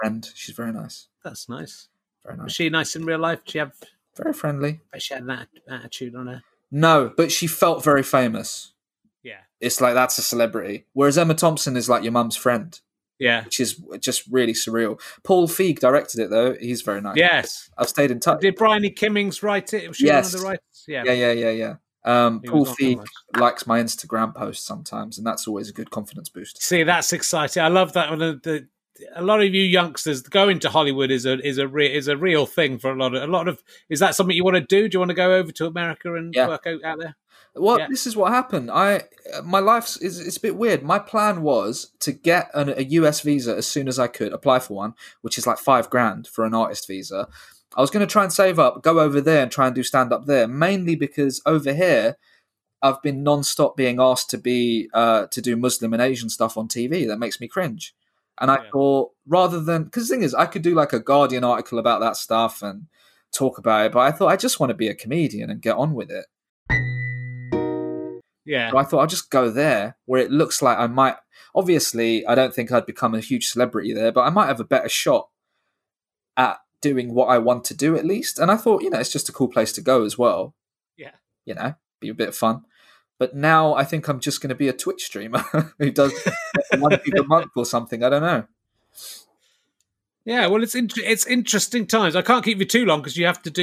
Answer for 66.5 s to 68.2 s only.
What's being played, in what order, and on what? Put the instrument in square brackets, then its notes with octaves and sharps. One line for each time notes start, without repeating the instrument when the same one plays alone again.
[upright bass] B2 [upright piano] A#6 B6
[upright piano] D#4 [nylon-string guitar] F#4 A#4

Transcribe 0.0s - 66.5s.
friend. She's very nice. That's nice. Very Was nice. she nice in real life? Did she have? Very friendly. bet She had that attitude on her. No, but she felt very famous. Yeah. It's like that's a celebrity. Whereas Emma Thompson is like your mum's friend, Yeah. which is just really surreal. Paul Feig directed it though. He's very nice. Yes. I've stayed in touch. Did Bryony Kimmings write it? Was she Yes. one of the writers? Yeah. Yeah, yeah, yeah, yeah. Um, Paul Feig likes my Instagram posts sometimes, and that's always a good confidence boost. See, that's exciting. I love that. When the, the, a lot of you youngsters going to Hollywood is a is a re, is a real thing for a lot of a lot of. Is that something you want to do? Do you want to go over to America and Yeah. work out, out there? Well, Yeah. this is what happened. I my life's is it's a bit weird. My plan was to get an, a US visa as soon as I could, apply for one, which is like five grand for an artist visa. I was going to try and save up, go over there and try and do stand up there, mainly because over here I've been non-stop being asked to be uh, to do Muslim and Asian stuff on TV. That makes me cringe. And I Yeah. thought rather than because the thing is, I could do like a Guardian article about that stuff and talk about it, but I thought I just want to be a comedian and get on with it.